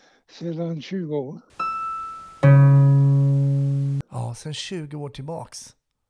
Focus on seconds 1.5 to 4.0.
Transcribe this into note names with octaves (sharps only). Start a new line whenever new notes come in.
E6
C#3